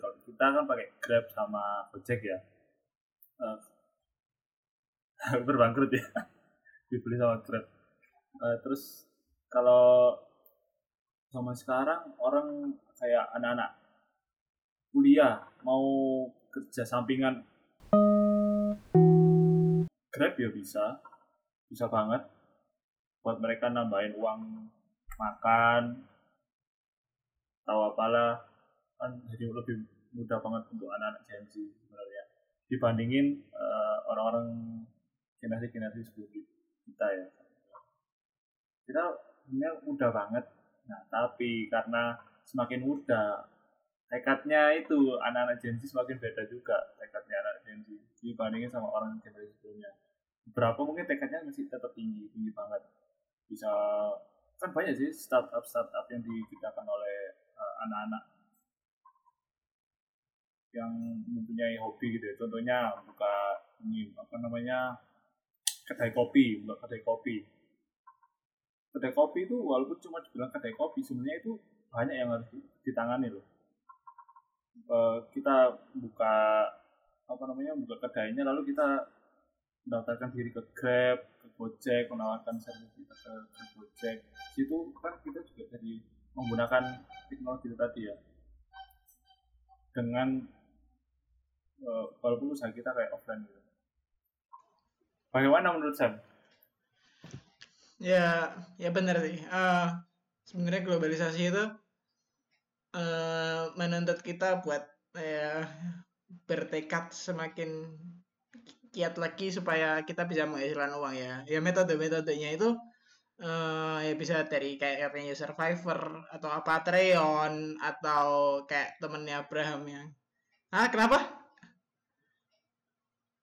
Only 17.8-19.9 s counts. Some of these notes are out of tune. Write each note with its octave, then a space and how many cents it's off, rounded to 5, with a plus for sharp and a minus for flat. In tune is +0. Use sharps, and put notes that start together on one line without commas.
G#3 +0 D#5 +0
E3 +0 F#4 +0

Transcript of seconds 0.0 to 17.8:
Kalau kita kan pakai Grab sama Gojek ya. Uh, Uber bangkrut ya. Dibeli sama Grab. Uh, terus kalau sama sekarang orang kayak anak-anak kuliah mau kerja sampingan